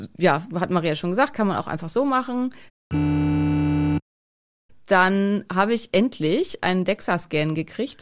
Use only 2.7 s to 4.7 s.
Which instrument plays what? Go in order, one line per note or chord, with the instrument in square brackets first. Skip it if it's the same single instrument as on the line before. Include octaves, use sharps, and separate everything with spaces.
[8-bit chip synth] F2 D#3 D4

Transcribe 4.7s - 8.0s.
Dann habe ich endlich einen DEXA-Scan gekriegt.